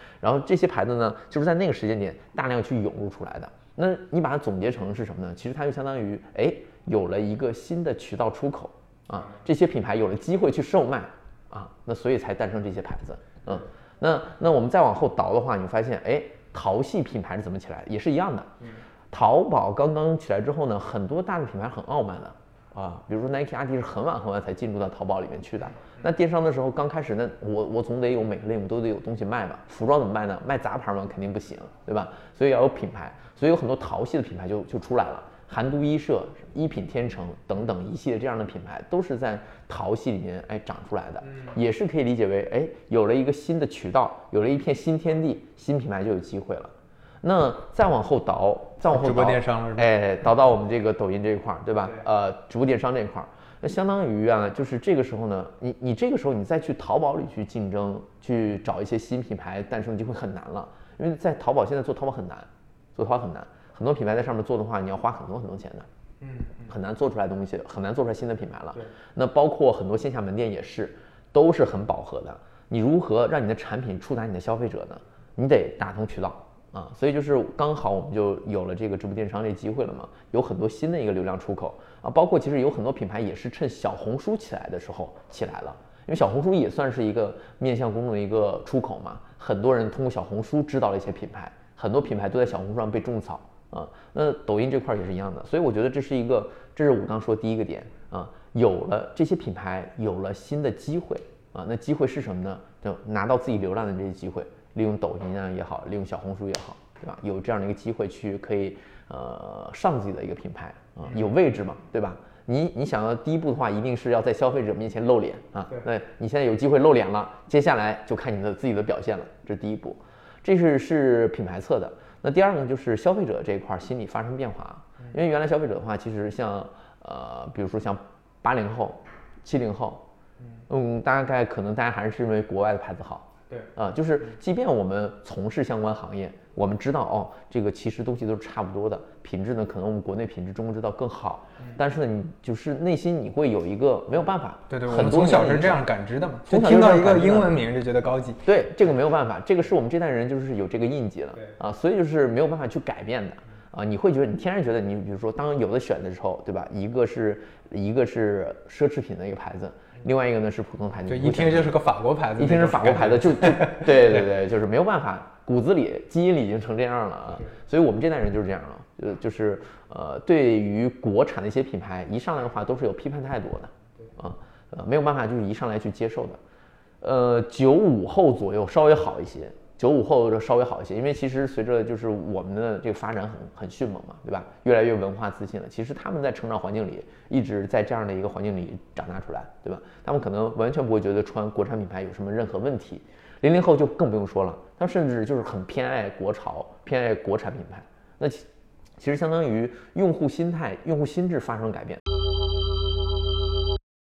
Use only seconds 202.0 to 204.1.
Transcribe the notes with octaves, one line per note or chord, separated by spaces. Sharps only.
G#1 E2 G4